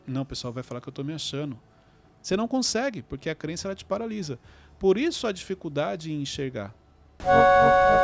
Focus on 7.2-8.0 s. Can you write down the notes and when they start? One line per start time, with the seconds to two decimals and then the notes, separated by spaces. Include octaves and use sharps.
7.26 F#2 C#3 A#3 C#5 F#5
7.56 F#2 C#3 A#3
7.85 D#3 G#3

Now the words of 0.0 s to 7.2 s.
Não, o pessoal vai falar que eu estou me achando. Você não consegue, porque a crença ela te paralisa. Por isso a dificuldade em enxergar